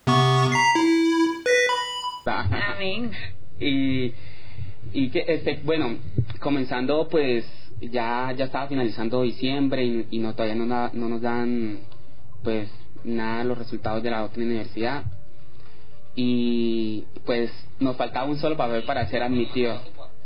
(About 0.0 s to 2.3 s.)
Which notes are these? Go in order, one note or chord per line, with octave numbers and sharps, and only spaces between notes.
C3 B3 C#6
A#5 B6 C7
E4
B4 A#6 B6
B5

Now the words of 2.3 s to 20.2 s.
Amén. y y que este bueno comenzando pues ya ya estaba finalizando diciembre y, y no todavía no, no nos dan pues nada los resultados de la otra universidad y pues nos faltaba un solo papel para ser admitido.